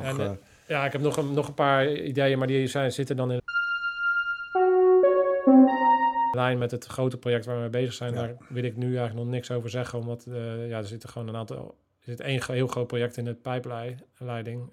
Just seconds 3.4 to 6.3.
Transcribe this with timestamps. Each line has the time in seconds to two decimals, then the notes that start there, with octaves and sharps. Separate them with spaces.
3.48 F6
4.55 F#4
5.03 C#5
5.47 C4
5.67 A#5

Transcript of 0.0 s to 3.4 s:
En, eh, eh, Ja, ik heb nog een, nog een paar ideeën, maar die zijn, zitten dan in